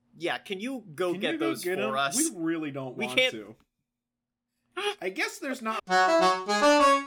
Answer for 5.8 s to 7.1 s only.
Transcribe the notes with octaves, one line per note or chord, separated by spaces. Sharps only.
F#3 F#4
E4
F#3 F#4
G#3 G#4
D4 D5
C#4 C#5